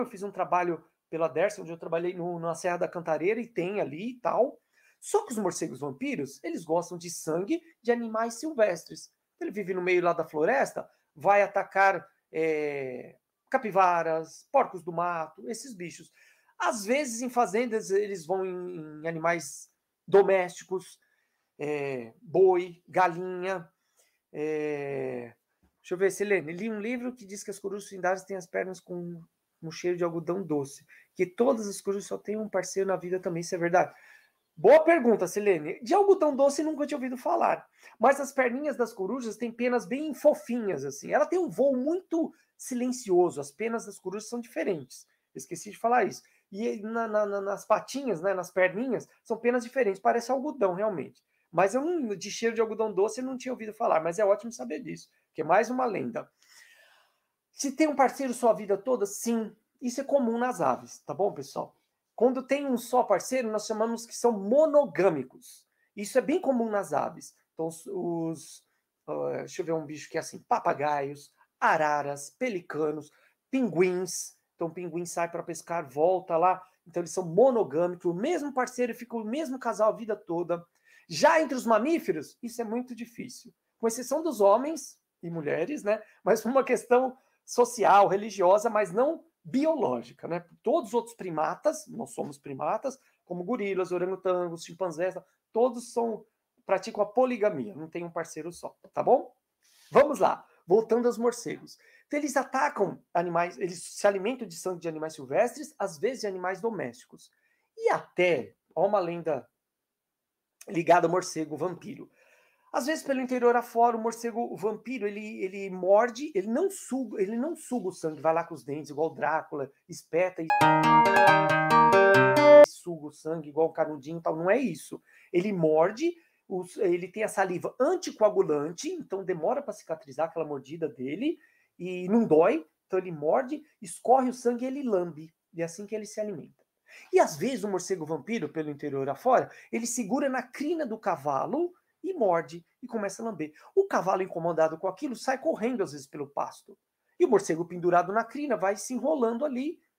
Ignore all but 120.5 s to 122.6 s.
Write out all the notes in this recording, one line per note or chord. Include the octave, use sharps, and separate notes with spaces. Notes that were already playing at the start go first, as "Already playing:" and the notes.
Already playing: G#5
D#3
A#3
G3
G#5
D#3 G5
D#3
A#3
G3
C3
D4